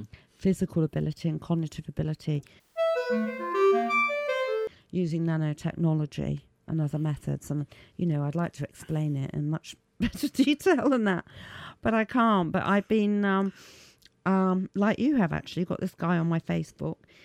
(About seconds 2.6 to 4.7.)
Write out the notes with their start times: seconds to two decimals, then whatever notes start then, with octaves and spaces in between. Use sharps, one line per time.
2.77 E5
2.96 B4
3.11 A3
3.26 C5
3.39 F4
3.54 G4
3.73 A#3
3.89 D6
4.09 D5
4.28 C5
4.48 A4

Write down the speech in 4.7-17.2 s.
using nanotechnology and other methods. And you know, I'd like to explain it in much better detail than that, but I can't. But I've been. Um, um, like you have actually got this guy on my Facebook,